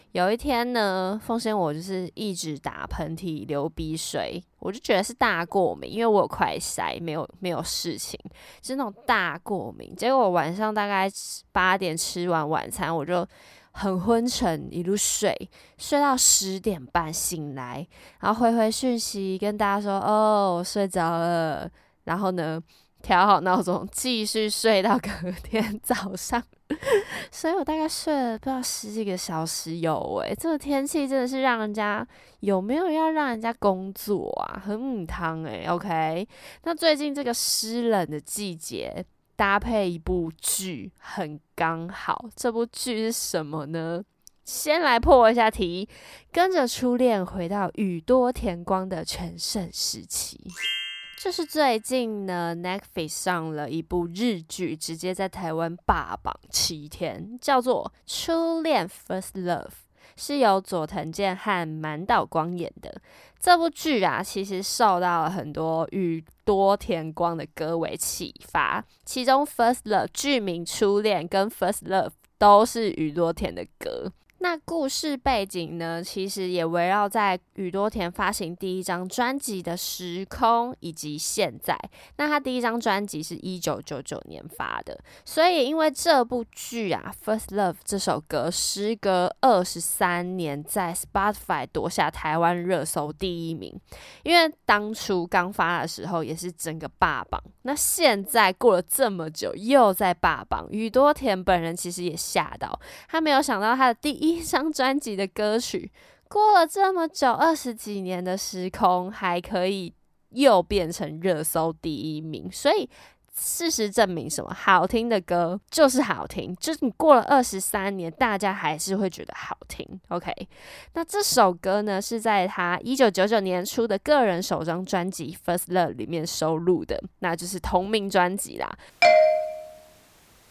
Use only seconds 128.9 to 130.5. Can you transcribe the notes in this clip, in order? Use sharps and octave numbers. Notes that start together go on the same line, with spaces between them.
D#5 F5